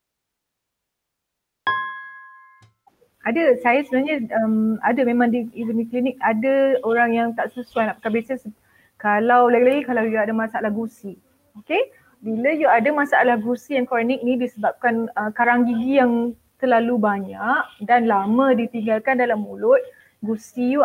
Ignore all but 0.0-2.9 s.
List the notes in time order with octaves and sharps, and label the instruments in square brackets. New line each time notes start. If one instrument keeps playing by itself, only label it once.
[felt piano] C6 [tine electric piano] G#6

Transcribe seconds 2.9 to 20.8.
Ada, saya sebenarnya um, ada memang di even di klinik ada orang yang tak sesuai nak pakai braces kalau lagi-lagi kalau you ada masalah gusi. Okay, bila you ada masalah gusi yang kronik ni disebabkan uh, karang gigi yang terlalu banyak dan lama ditinggalkan dalam mulut, gusi you